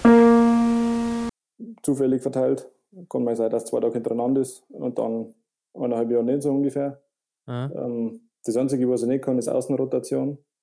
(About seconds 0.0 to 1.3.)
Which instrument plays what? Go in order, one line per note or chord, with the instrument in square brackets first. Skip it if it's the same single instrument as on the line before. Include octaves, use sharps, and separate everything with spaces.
[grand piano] A#3